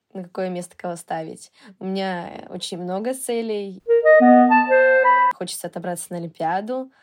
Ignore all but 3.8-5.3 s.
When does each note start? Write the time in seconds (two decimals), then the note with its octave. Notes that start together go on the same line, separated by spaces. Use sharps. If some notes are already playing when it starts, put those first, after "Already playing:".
3.88 A#4
4.05 D#5
4.21 B3
4.51 A5
4.69 C5
5.04 B5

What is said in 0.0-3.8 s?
на какое место кого ставить. У меня очень много целей.